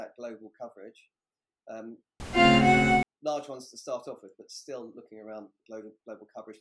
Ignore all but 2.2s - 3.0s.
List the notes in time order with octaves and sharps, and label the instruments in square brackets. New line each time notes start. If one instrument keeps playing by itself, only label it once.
[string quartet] C#3 A3 C4 F4 F5
F#4 F#5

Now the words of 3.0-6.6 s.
large ones to start off with, but still looking around global, global coverage.